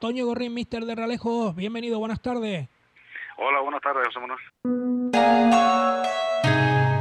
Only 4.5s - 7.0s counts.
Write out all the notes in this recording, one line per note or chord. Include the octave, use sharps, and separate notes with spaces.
B3
A#3 G#4 D5 F5 F#5 A#5
C#5 F#5 C#6 E6
E5
G#2 C3 D#4 G4 G#4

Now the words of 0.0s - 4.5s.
Toño Gorrín, mister de Ralejo, bienvenido, buenas tardes. Hola, buenas tardes, José Manuel.